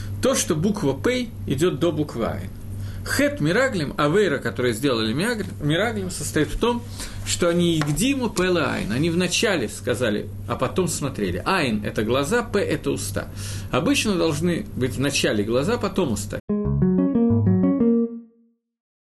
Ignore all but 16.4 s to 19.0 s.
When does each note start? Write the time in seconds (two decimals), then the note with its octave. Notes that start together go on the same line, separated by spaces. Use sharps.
16.49 G#3
16.65 C#2
16.82 F#3
16.98 C#4
17.15 A#3
17.30 G#2
17.47 F#3
17.63 C#4
17.80 A#3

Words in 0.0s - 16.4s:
то, что буква П идет до буквы Айн. Хет Мираглим, Авейра, которые сделали Мираглим, состоит в том, что они Игдиму Пэла Айн. Они вначале сказали, а потом смотрели. Айн– это глаза, П– это уста. Обычно должны быть в начале глаза, потом уста.